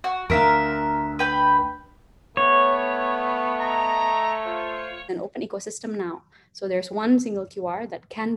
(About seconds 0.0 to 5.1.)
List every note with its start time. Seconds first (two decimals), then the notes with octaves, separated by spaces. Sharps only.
0.04 F#4
0.30 D2 A#4 E5 F5
1.19 B4 G5 B5
2.37 A3 B3 C#5
3.57 D#5 A#5
4.45 F4 C5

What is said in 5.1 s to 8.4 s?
an open ecosystem now so there's one single QR that can